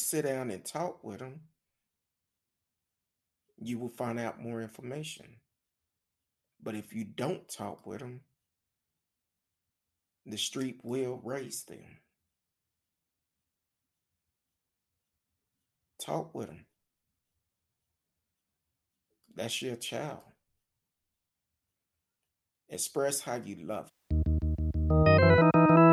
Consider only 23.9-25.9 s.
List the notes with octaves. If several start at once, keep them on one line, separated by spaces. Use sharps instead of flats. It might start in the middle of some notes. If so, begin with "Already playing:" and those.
D#2
D#2
D#2
D#2
D#2
D#3
F#2 D#5
E3 C5
B4
E3 D#4
E3 D#4
E3
E4